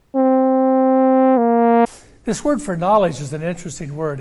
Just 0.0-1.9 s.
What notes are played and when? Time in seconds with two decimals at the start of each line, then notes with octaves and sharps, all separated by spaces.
0.16 C4
1.37 A#3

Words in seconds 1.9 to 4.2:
This word for knowledge is an interesting word.